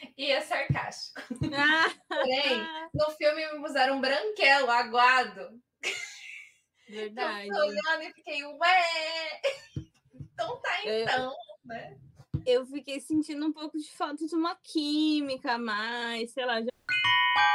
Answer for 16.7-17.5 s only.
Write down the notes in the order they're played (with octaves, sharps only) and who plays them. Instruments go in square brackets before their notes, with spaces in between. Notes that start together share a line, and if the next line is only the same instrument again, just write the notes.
[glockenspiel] F#6 C7 D#7 F#7
B5 C#6 A#6 C#7 F#7 G7
G#5 D6 G6 D7